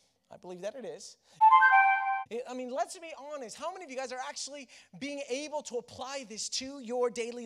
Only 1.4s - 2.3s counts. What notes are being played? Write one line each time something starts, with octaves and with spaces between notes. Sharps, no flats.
A5
C6
G6
G5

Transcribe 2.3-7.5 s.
I mean, let's be honest. How many of you guys are actually being able to apply this to your daily